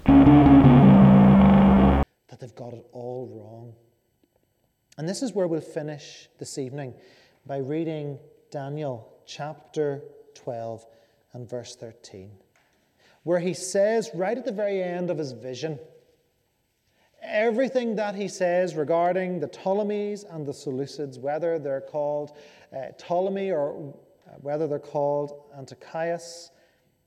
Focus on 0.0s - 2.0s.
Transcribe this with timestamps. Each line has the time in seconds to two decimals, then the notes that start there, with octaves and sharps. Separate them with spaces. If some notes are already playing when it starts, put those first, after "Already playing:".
0.08 D2 C#4
0.26 C#3 D4
0.45 D2 C#4
0.64 C#3 B3
0.82 D2 G3
1.02 C#3
1.20 D2
1.39 D2
1.58 C#2
1.76 C#2